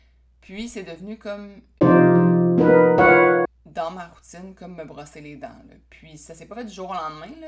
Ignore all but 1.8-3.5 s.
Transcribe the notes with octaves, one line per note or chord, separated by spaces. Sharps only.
C3 F3 D#4 F4 C5 D5
F3
B3 D#4 A#4 B4
F4 B4 C#5 F5 F#5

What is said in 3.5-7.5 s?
dans ma routine, comme me brosser les dents. Puis ça s'est pas fait du jour au lendemain.